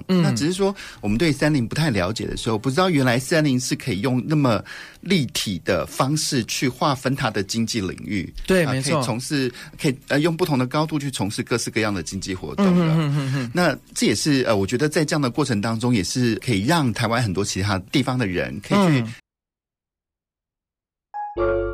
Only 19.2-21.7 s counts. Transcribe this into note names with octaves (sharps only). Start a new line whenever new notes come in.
G#5
G1 F4 A4 C#5 D6 F6